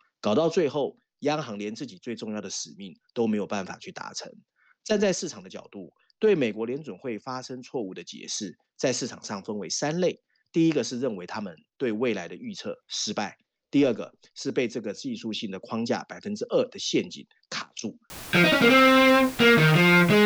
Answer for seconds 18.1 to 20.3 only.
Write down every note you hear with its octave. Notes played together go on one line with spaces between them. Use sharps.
F3
D#4
C#4
A#3
C4
A#3
D#3
F3
G#3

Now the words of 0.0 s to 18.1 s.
搞到最后，央行连自己最重要的使命都没有办法去达成。站在市场的角度。对美国联准会发生错误的解释，在市场上分为三类：第一个是认为他们对未来的预测失败；第二个是被这个技术性的框架百分之二的陷阱卡住；